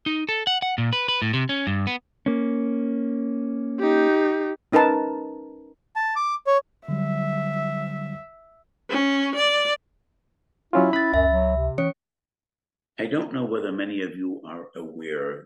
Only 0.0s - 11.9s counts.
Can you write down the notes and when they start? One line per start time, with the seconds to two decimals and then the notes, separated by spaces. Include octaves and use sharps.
0.06 D#4
0.29 A4
0.47 F#5
0.62 F#5
0.78 A#2
0.93 B4
1.08 B4
1.22 A2
1.34 C3
1.49 C#4
1.67 G2
1.87 B3
2.26 A#3 C#4
3.80 D#4 G4
4.72 C#4 D#4 A#4 B4 A5
5.96 A5
6.16 D6
6.47 C#5
6.88 D3 F#3 G3 E5
8.90 C#4
9.35 D5
10.73 F#3 C#4 E4 F4
10.93 C#4 B5 A6
11.14 C#2 F#2 E5
11.30 F#3
11.57 C3
11.78 E3 C#4 C#5 C#7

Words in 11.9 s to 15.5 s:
I don't know whether many of you are aware.